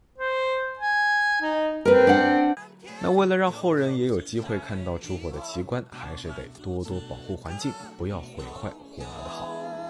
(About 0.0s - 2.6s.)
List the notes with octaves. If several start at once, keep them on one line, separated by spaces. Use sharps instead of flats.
C5
G#5
D#4
C4 A#4 B4
D4 F#5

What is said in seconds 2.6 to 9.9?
那为了让后人也有机会看到出火的奇观，还是得多多保护环境，不要毁坏火苗的好。